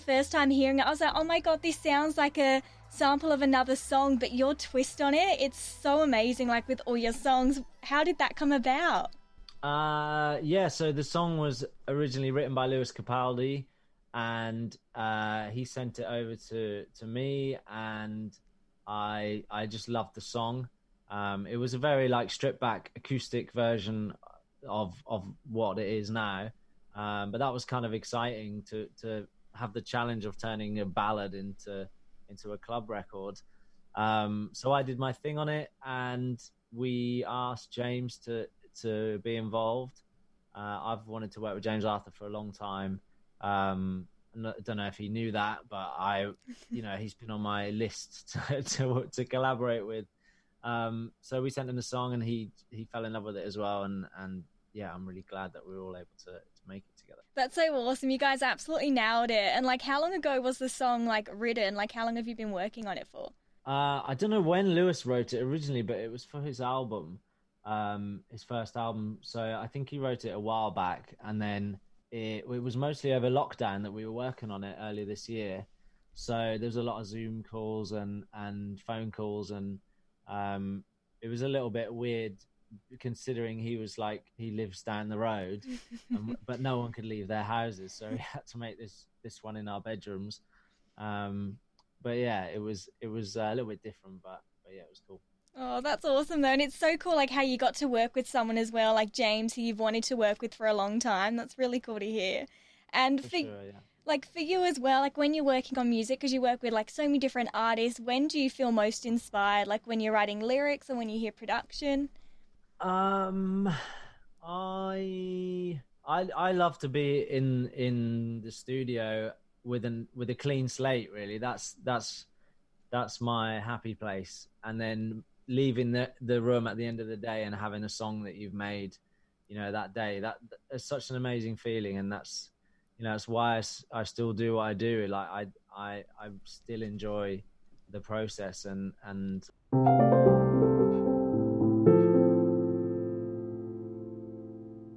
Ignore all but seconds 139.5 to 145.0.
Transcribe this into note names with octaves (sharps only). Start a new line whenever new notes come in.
C3
F5
A3 D5
C5
C2 G4
C4
A4
G3 A4
C4
A2
A2
F3 A4
C4